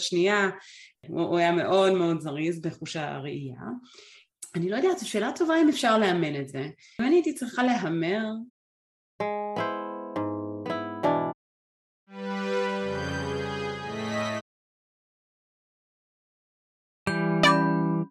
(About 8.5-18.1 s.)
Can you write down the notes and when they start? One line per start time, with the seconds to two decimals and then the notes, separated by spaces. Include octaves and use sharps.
9.20 G#3
9.56 B3 E4 C5
10.16 G#2
10.66 B3 E4
11.03 B2 E3 D4
12.07 G3 B4
12.79 F2 C#3 G6
13.14 G#4
13.81 A2 A3 D#5 B6
17.07 E3 G3 G6
17.43 C#4 D5 B5 G6